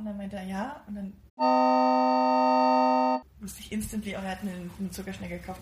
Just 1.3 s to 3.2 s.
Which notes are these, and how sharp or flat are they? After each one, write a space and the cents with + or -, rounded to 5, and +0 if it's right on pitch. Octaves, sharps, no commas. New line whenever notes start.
C4 -40 D#5 +0 A#5 -45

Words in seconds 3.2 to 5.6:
wusste ich instantly, oh, er hat mir eine Zuckerschnecke gekauft.